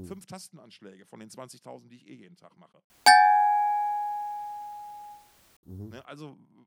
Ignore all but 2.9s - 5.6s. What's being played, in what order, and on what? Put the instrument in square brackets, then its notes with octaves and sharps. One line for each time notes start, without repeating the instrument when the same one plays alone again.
[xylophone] F#5 G6 A6 [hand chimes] G#5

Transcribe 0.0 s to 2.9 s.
Fünf Tastenanschläge von den 20.000, die ich eh jeden Tag mache.